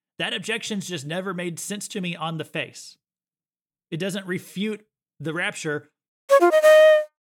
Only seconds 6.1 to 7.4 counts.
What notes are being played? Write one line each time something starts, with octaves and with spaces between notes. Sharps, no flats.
C#5
F4
D#5
D#5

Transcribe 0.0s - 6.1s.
that objection's just never made sense to me on the face. It doesn't refute the rapture